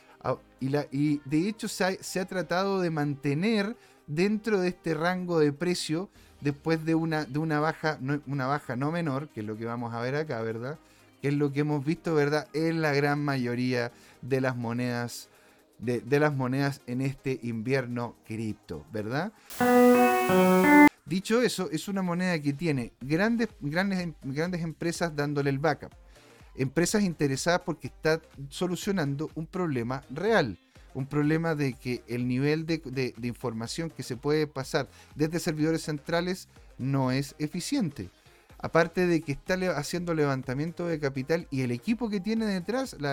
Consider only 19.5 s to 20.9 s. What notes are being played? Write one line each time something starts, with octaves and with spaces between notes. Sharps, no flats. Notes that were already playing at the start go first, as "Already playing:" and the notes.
B3
F#4
F#3
D4